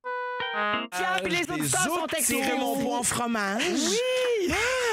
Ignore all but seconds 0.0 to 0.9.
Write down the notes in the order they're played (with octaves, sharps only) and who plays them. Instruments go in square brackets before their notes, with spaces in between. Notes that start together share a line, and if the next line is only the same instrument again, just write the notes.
[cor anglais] B4
[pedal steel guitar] A#4 G5
[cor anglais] G#3
[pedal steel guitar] A#3 C4 E4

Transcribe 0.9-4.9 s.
fiers, puis les des auditeurs sont autres excités. Tirer mon poids en fromage. Oui.